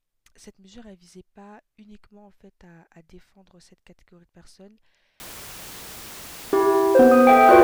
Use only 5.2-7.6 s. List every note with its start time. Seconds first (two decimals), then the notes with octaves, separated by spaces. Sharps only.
6.53 E4 G4
6.95 B3 B4 C5
7.11 D#6
7.27 A4 E5 G5
7.49 F4 F#4 B4 C5 D5 F#6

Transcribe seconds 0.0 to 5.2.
cette mesure, elle visait pas uniquement en fait à, à défendre cette catégorie de personnes,